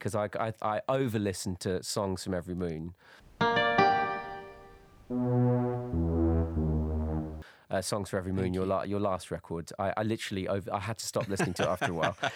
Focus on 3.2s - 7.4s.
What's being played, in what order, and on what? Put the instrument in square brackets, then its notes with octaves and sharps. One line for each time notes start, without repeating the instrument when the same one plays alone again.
[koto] A#3
D5
G4
[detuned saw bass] B2
E2
D#2